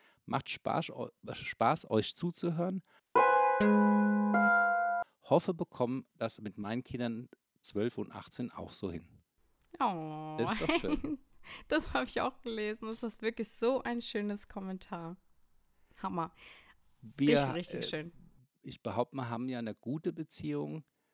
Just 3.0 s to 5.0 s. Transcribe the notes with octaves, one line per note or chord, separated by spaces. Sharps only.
B4 C5 G#5
G#3
F5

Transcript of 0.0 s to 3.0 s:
Macht Spaß, Spaß euch zuzuhören.